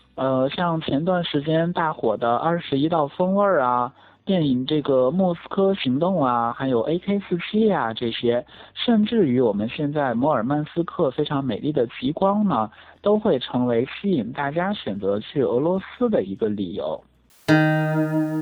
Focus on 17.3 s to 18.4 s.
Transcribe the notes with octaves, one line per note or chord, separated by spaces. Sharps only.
D#3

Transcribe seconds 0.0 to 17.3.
呃，像前段时间大火的《二十一道风味》啊，电影这个《莫斯科行动》啊，还有 AK 四七啊这些，甚至于我们现在摩尔曼斯克非常美丽的极光呢，都会成为吸引大家选择去俄罗斯的一个理由。